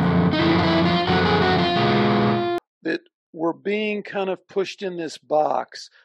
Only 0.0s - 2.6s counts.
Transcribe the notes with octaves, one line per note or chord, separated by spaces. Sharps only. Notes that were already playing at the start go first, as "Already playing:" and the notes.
Already playing: F#2 D3 F3 A3 C4
D#4
F#2 D3 F3 A3 C4 E4
F4
E4
F4
F#2 D3 F3 A3 C4 F#4
G#4
F#4
F4
B2 G#3 B3